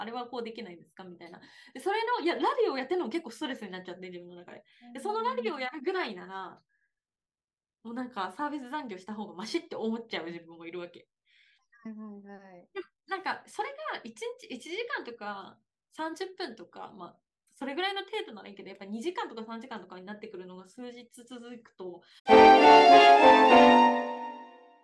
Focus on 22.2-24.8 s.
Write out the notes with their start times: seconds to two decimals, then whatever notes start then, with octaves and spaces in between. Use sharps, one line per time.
22.29 A3 C4 D#4 G4 G5
22.59 D4 F#4 A4 F5
22.89 C#4 F4 G#4
23.19 A3 C4 D#4 A5
23.49 B3 D4 F4 A#5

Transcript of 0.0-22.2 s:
あれはこうできないんですか？みたいな。で、それの、いや、ラリをやってるのも結構ストレスになっちゃって、自分の中で。で、そのラリをやるぐらいなら、もうなんかサービス残業した方がマシって思っちゃう自分もいるわけ。はいはいはい。なんか、それが1日、1時間とか 30分とか、まあ、それぐらいの程度ならいいけど、やっぱ2時間とか3時間とかになってくるのが数日続くと、